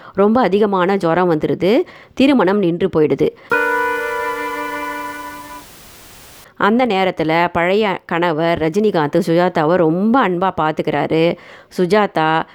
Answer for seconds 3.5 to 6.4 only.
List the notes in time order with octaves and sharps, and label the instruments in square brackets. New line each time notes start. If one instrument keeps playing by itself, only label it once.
[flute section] D4 B5 [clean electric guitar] A#4 B4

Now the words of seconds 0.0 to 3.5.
ரொம்ப அதிகமான ஜுரம் வந்துடுது திருமணம் நின்று போயிடுது.